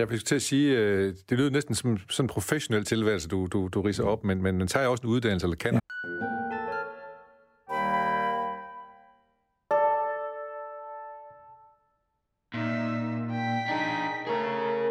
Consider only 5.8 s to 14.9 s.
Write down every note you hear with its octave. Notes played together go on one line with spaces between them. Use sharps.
F#6
F2
E2 A#3 G5
A4 A5 A6
C#5 F6
D#2 G3 A#3 G5 B5
A4 D5
A#2 D#4 E5
G5 B6
D4 D#4 G#4
A3 G#4 A#4 C#5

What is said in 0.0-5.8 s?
Jeg vil til at sige, øh, det lyder næsten som sådan en professionel tilværelse, du, du, du riser op, men, men man tager også en uddannelse, eller kan ja.